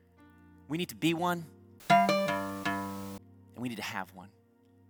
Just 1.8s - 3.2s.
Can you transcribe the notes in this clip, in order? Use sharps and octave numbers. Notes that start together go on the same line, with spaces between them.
G3 F5
D5
G2
G2